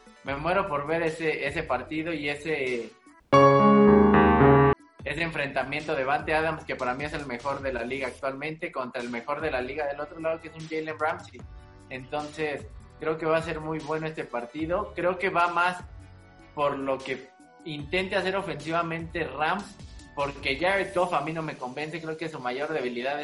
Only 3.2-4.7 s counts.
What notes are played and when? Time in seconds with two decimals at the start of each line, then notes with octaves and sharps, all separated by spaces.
3.33 C#3 C#5 C#6
3.59 G#3
3.87 D#2
4.14 D#2
4.40 C#3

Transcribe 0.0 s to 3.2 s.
me muero por ver ese, ese partido y ese,